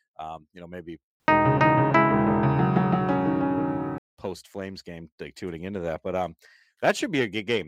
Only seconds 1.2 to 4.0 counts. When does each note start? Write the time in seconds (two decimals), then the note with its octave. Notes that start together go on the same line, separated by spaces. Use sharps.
1.28 E1 D#4
1.45 C#3
1.61 E2 D#4
1.77 C#3
1.94 G#3 E4
2.10 E1
2.27 E1
2.43 C#3
2.59 F#3
2.76 F#3
2.92 F#3
3.08 C#4
3.25 D#3
3.41 C#4
3.58 D#3